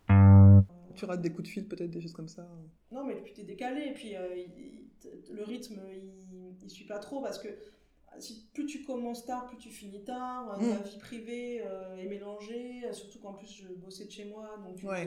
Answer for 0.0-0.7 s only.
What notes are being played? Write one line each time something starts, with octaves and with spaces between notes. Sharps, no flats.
G2